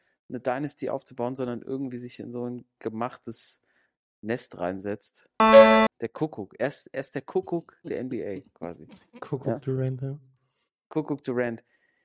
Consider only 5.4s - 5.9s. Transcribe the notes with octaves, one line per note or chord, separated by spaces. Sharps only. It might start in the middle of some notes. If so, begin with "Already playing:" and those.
Already playing: A3
C#5